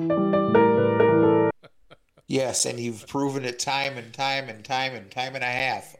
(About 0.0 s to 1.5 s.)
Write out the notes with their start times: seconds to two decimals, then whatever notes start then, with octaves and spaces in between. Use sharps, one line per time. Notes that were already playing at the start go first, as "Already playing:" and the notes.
Already playing: E3
0.10 D5
0.17 G3
0.33 D5
0.47 A2
0.55 A#4
0.77 A2 B4
1.00 A#4
1.08 E3
1.23 A4